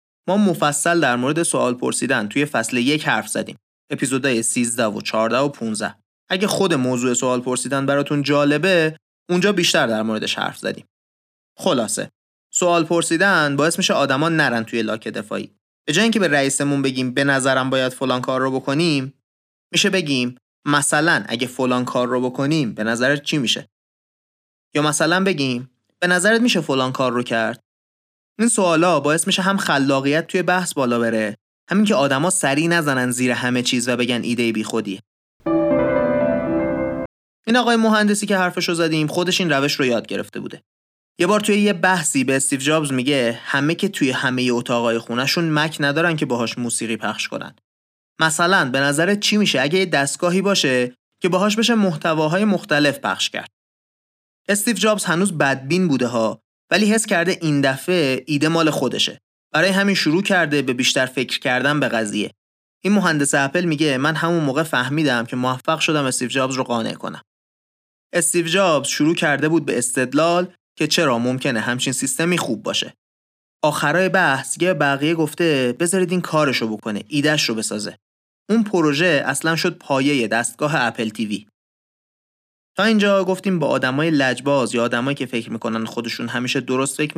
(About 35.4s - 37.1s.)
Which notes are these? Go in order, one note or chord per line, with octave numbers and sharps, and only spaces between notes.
E3 D5
C3 C5
B4
C5
B3 D5
G3 E5
D5
E3
C5
C3
C5